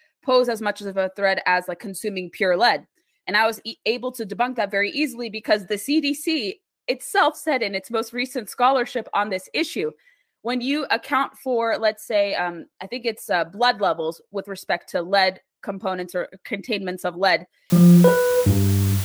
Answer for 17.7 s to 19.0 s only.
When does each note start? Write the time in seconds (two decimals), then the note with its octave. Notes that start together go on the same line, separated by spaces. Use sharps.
17.72 F3
18.04 B4
18.46 G2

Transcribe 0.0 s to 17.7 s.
pose as much of a threat as like consuming pure lead. And I was e- able to debunk that very easily because the CDC itself said in its most recent scholarship on this issue when you account for, let's say, um, I think it's uh, blood levels with respect to lead components or containments of lead